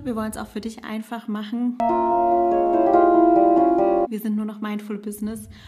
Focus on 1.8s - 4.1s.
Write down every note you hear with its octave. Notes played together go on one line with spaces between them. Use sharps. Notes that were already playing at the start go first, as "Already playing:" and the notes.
Already playing: A#3 E5
C#4 F4
A#3
C#4 F4
G#3 C#5
E4 C5
G4
G#3 F4
E4
G3
C#4 F4
G3